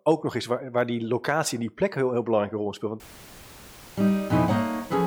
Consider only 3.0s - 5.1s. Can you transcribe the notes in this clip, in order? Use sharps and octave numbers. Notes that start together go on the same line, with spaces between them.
G3 D#4
F2 B2 E3 D#4 E4
A3 A#3 D#4 C#5 F#5
F3 F#3 C#4 G#4 A4 B4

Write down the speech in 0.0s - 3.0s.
Ook nog eens waar, waar die locatie en die plek heel, heel belangrijke rol speelt.